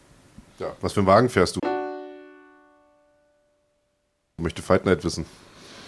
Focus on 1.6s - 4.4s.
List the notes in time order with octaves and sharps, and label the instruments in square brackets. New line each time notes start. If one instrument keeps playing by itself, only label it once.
[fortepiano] D4 F#4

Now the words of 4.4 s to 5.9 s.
Möchte Fight Night wissen.